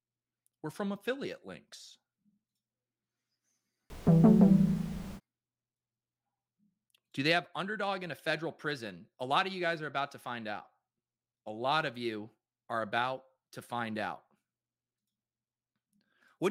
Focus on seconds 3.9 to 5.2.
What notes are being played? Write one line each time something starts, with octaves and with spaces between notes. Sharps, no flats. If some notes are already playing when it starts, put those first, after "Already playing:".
E3 G3
F#3 A3
E3 G3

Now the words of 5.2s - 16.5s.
Do they have underdog in a federal prison? A lot of you guys are about to find out. A lot of you are about to find out. What